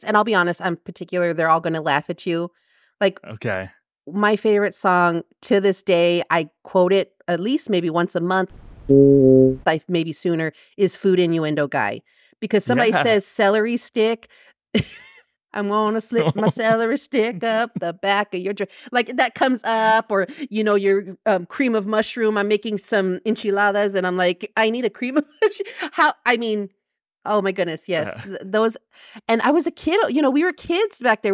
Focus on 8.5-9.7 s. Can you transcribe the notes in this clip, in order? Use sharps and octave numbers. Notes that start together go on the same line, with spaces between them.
C#3
C3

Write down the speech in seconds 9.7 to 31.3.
I maybe sooner, is Food Innuendo Guy. Because somebody Yeah. says celery stick. I'm gonna slip my celery stick up the back of your dress. Like that comes up, or you know, your um, cream of mushroom. I'm making some enchiladas, and I'm like, I need a cream of mushroom. How? I mean, oh my goodness, yes, Yeah. th- those. And I was a kid. You know, we were kids back there.